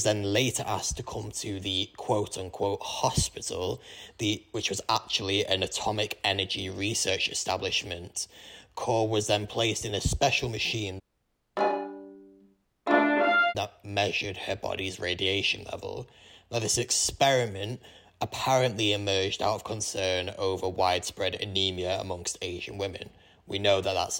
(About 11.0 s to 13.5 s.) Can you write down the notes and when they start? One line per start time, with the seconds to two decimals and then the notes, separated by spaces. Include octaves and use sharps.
11.57 G3 D4 G#5
12.87 A3 D4 F4
13.20 F5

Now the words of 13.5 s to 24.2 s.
that measured her body's radiation level. Now, this experiment apparently emerged out of concern over widespread anemia amongst Asian women. We know that that's